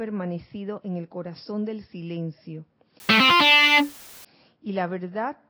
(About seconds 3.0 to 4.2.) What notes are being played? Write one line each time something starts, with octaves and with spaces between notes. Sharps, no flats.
A3
C4
F4
D4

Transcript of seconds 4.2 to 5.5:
y la verdad